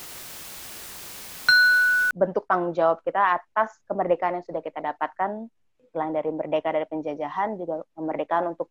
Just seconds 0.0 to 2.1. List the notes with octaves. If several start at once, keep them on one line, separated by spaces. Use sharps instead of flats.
F#6